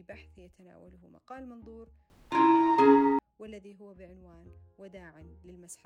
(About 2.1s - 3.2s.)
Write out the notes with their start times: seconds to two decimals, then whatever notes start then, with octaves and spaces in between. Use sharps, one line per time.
2.32 E4 F4 A#5
2.78 C#4 G#4